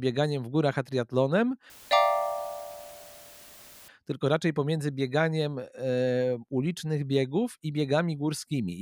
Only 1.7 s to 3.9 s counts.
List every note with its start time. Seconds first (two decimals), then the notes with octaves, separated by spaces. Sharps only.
1.91 D5 E5 F5 G5 A#5 D6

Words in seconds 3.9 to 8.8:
tylko raczej pomiędzy bieganiem e, ulicznych biegów i biegami górskimi.